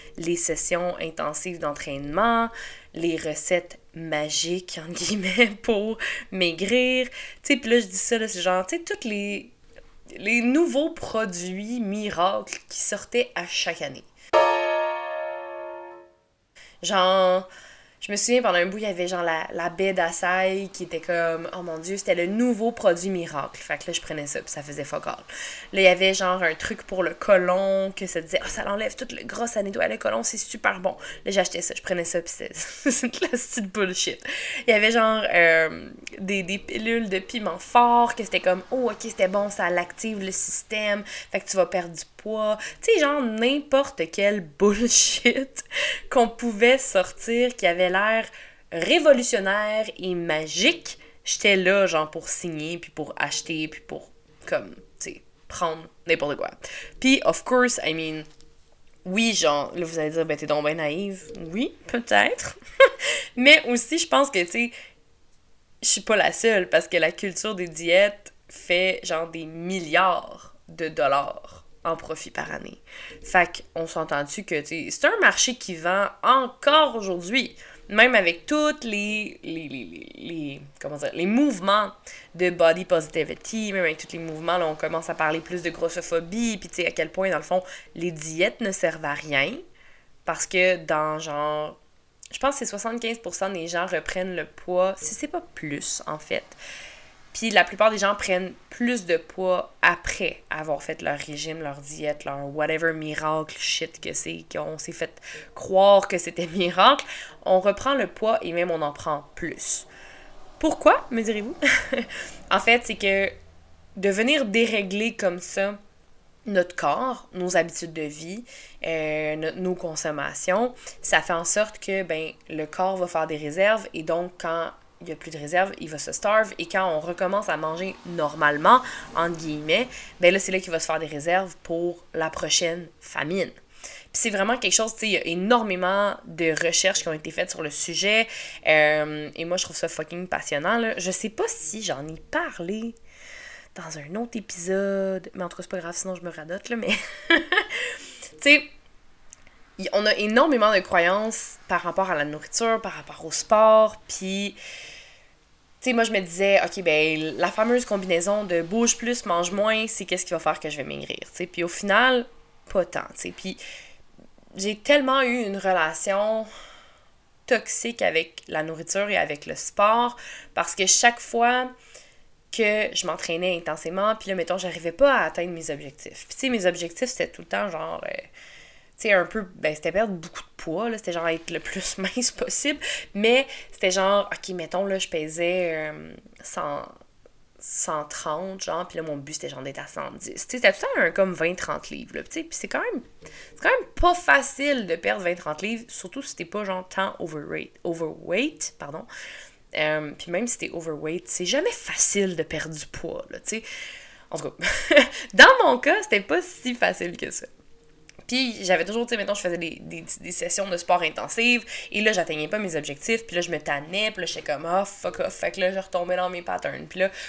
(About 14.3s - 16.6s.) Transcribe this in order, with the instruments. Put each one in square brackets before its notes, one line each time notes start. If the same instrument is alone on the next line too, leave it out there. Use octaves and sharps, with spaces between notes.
[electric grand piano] F4 A4 C#5 D#5 A#5 D6